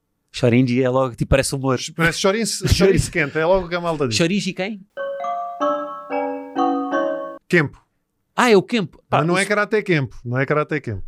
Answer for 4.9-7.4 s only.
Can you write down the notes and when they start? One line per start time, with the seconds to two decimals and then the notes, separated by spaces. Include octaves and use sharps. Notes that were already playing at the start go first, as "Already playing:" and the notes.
4.97 C#5 C#6
5.20 F5 D6
5.60 D4 D5 C6 C#6 E6
6.10 C#4 B4 D5 G#5 A#5
6.56 C#4 E4 B4 F#5 C#6 D#6
6.91 D4 E4 C#5 D#5 C6 C#6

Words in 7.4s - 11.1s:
Kempo. Ah, é o Kempo. Pá, Mas não o é Karate Kempo, não é Karate Kempo.